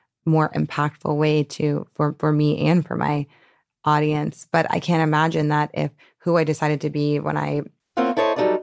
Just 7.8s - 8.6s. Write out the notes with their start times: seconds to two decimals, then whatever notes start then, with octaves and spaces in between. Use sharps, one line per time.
7.97 A#3 C4 C#4 E4 F4 F#5
8.17 E4 A4 C5 C#5 D#5
8.36 F#3 G3 D#4 A4 B4 D5